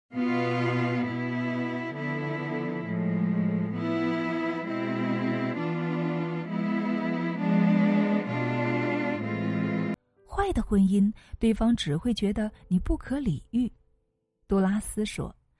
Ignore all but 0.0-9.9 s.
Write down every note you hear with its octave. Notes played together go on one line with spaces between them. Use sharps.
B2 B3 F4
B2 B3 E4
D3 F3 B3 E4
A2 F3 G#3
F3 B3 E4
B2 G#3 C4 E4
E3 B3 D4 F4
F3 G#3 B3 E4
F3 G#3 B3 D4
B2 G#3 D4 F4
A2 E3 G#3 C4 F4